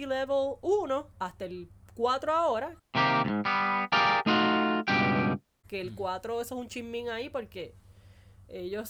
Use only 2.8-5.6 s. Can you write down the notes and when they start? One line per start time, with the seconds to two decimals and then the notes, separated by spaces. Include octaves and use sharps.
2.95 C3 D#3 A#3 G4
3.25 D2 G#2
3.45 G3 B3
3.92 G4 G#4 A#4 D5 F5 G5
4.26 A3 D#4 F4 F#4
4.88 C#2 G2 B2 G4 G5